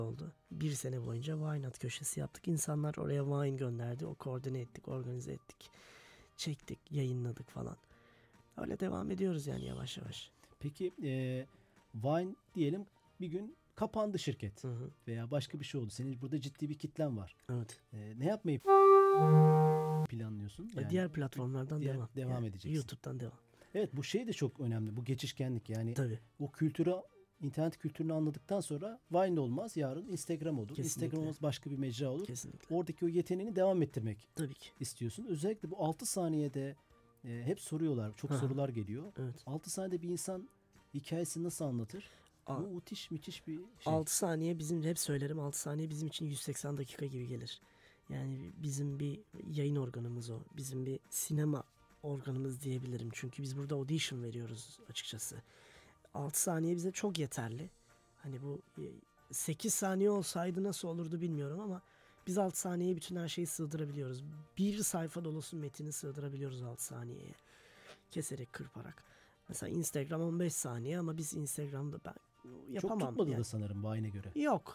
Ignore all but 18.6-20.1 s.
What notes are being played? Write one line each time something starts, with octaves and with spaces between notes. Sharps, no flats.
G4
D#3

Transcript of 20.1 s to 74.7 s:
planlıyorsun? E, diğer platformlardan diğer- devam. devam Yani edeceksin. YouTube'dan devam. Evet bu şey de çok önemli. Bu geçişkenlik yani Tabii. o kültürü internet kültürünü anladıktan sonra Vine olmaz yarın Instagram olur. Kesinlikle. Instagram olmaz başka bir mecra olur. Kesinlikle. Oradaki o yeteneğini devam ettirmek Tabii ki. istiyorsun. Özellikle bu 6 saniyede e, hep soruyorlar. Çok hı. sorular geliyor. Evet. 6 saniyede bir insan hikayesini nasıl anlatır? A- Bu müthiş müthiş bir şey. 6 saniye bizim hep söylerim 6 saniye bizim için 180 dakika gibi gelir. Yani bizim bir yayın organımız o. Bizim bir sinema organımız diyebilirim. Çünkü biz burada audition veriyoruz açıkçası. 6 saniye bize çok yeterli. Hani bu 8 saniye olsaydı nasıl olurdu bilmiyorum ama biz 6 saniyeye bütün her şeyi sığdırabiliyoruz. Bir sayfa dolusu metini sığdırabiliyoruz 6 saniyeye. Keserek, kırparak. Mesela Instagram 15 saniye ama biz Instagram'da ben yapamam. Çok tutmadı yani. da sanırım Vine'e göre. Yok